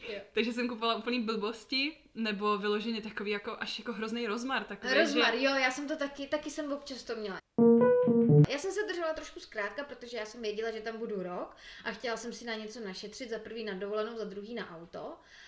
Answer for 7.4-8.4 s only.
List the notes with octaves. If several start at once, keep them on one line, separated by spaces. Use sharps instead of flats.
A#3
B4
A#3
D3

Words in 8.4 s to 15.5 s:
Já jsem se držela trošku zkrátka, protože já jsem věděla, že tam budu rok a chtěla jsem si na něco našetřit, za prvý na dovolenou, za druhý na auto.